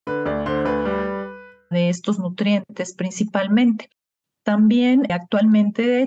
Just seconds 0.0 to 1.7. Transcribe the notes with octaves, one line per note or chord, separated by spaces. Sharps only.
D3 B4
D2 D5
D3 C5
D2 B4
G3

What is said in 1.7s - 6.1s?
de estos nutrientes principalmente. También actualmente